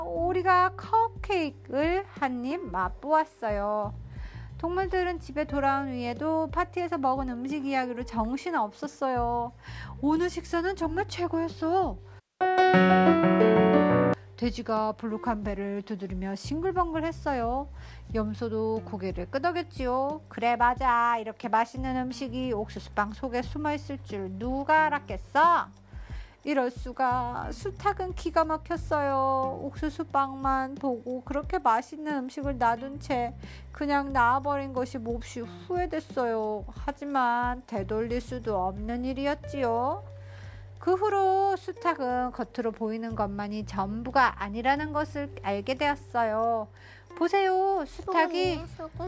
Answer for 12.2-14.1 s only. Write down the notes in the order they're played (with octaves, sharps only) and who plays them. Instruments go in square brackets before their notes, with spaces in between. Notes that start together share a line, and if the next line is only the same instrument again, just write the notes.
[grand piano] F#4
F#4
F#3
F#4
E4
F#3
A3
F#3
D4
B2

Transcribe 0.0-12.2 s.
우리가 컵케이크를 한 입 맛보았어요. 동물들은 집에 돌아온 후에도 파티에서 먹은 음식 이야기로 정신 없었어요. 오늘 식사는 정말 최고였어.